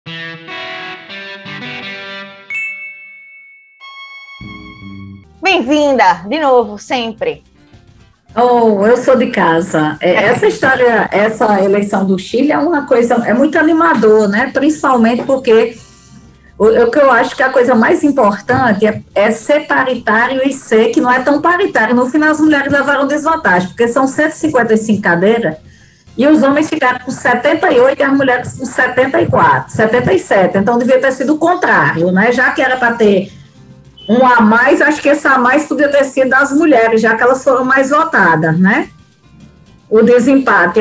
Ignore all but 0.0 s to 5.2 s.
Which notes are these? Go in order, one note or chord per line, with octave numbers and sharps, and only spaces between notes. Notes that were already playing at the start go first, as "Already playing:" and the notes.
E3
E4 F#4
G3
D3 G3
B3 G4
G3
C#7 E7
C#6
B1 G#2
G2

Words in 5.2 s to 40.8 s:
bem-vinda de novo, sempre. Oh, eu sou de casa. É, essa história, essa eleição do Chile é uma coisa, é muito animador, né? Principalmente porque o, o que eu acho que a coisa mais importante é, é ser paritário e ser que não é tão paritário. No final, as mulheres levaram desvantagem, porque são 155 cadeiras e os homens ficaram com 78 e as mulheres com 74, 77. Então, devia ter sido o contrário, né? Já que era para ter um a mais, acho que esse a mais podia ter sido das mulheres, já que elas foram mais votadas, né? O desempate.